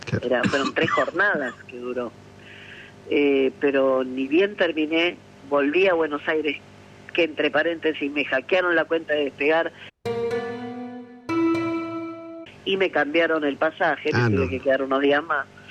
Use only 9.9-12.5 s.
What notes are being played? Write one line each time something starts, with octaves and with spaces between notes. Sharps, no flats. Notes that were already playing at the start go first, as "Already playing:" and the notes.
A#3
B3
E4
E4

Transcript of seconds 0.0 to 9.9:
Era, fueron tres jornadas que duró. Eh, pero ni bien terminé, volví a Buenos Aires, que entre paréntesis me hackearon la cuenta de despegar